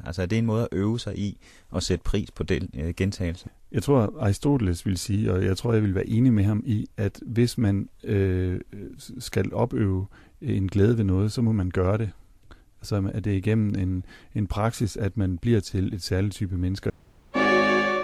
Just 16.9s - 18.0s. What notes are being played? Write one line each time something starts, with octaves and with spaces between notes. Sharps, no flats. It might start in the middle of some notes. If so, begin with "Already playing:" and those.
G#1 F#4 C#5 D5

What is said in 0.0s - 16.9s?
Altså er det en måde at øve sig i og sætte pris på den øh, gentagelse? Jeg tror, Aristoteles vil sige, og jeg tror, jeg vil være enig med ham i, at hvis man øh, skal opøve en glæde ved noget, så må man gøre det. Altså er det igennem en, en praksis, at man bliver til et særligt type mennesker.